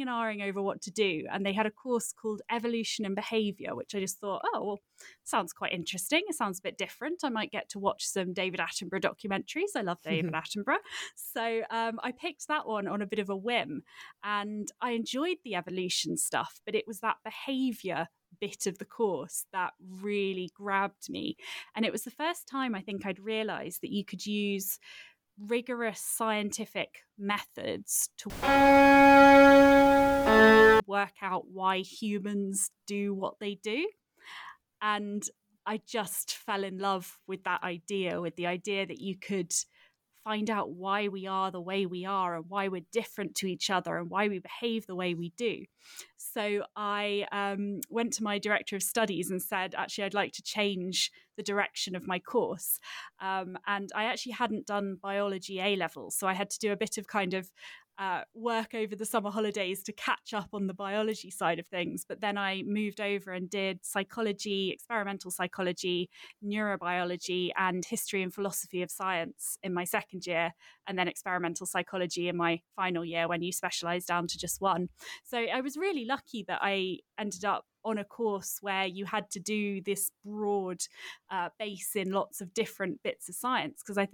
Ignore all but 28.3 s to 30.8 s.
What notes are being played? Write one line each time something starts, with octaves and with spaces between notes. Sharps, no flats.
C#4
A3